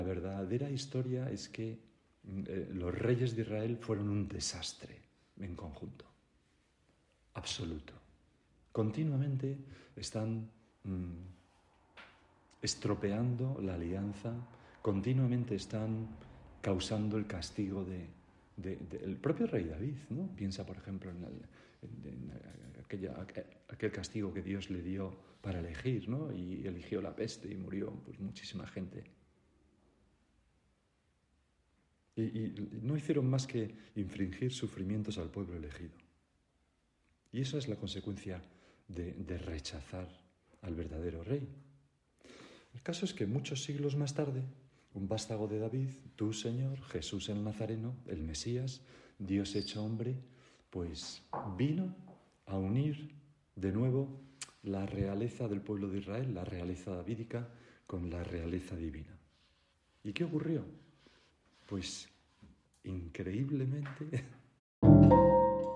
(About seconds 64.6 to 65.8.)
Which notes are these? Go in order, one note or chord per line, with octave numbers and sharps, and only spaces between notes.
C2 A2 D3 D#3 G3
E4 C5 A#5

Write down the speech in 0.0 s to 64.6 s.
verdadera historia es que mm, eh, los reyes de Israel fueron un desastre en conjunto absoluto. Continuamente están mm, estropeando la alianza, continuamente están causando el castigo de, del propio rey David. ¿no? Piensa, por ejemplo, en, aquel castigo que Dios le dio para elegir, ¿no? y eligió la peste y murió pues, muchísima gente. y no hicieron más que infringir sufrimientos al pueblo elegido. Y esa es la consecuencia de, rechazar al verdadero rey. El caso es que muchos siglos más tarde, un vástago de David, tú Señor, Jesús el Nazareno, el Mesías, Dios hecho hombre, pues vino a unir de nuevo la realeza del pueblo de Israel, la realeza davídica, con la realeza divina. ¿Y qué ocurrió? Pues increíblemente,